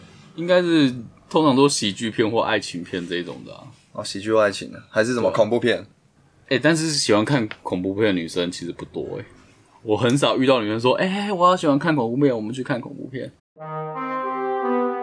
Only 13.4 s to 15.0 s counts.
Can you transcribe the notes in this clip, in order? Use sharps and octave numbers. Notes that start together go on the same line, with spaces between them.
D#3
C4
G4
B3